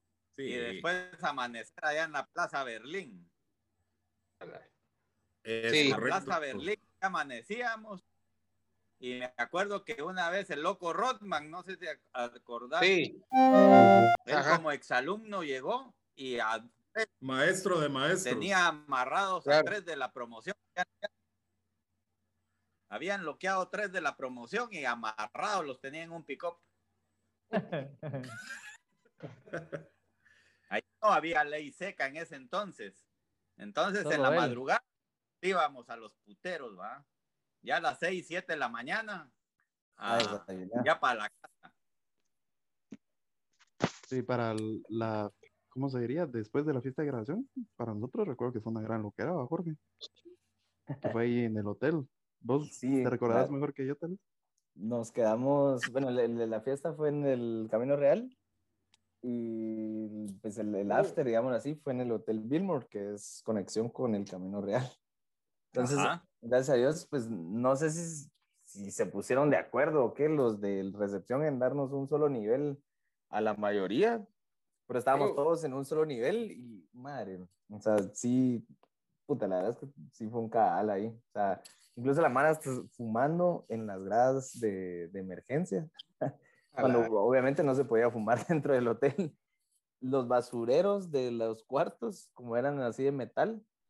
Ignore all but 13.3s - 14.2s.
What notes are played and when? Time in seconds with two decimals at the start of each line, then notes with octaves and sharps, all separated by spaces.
13.34 C4 G5
13.53 G3 D#5
13.71 A#2 F5
13.90 A#2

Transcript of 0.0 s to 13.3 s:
Sí. Y después amanecer allá en la Plaza Berlín. Es En la. Plaza Berlín amanecíamos Y me acuerdo que una vez el loco Rodman, no sé si te acordás, Sí,